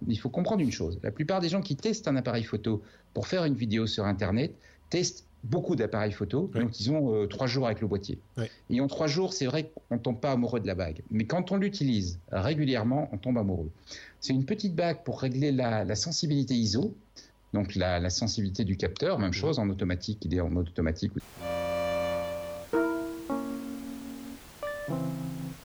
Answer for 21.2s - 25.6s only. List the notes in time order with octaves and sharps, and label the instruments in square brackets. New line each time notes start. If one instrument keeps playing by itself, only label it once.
[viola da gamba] F2 D5
[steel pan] E4 A#4
[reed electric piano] A#3 C#4
D5 A6
C#3 E3 C4